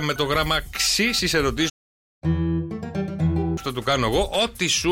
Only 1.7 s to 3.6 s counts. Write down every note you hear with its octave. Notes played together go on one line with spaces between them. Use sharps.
E2 E3
A3
A#3
G3
G3
E2 E3 E4
G4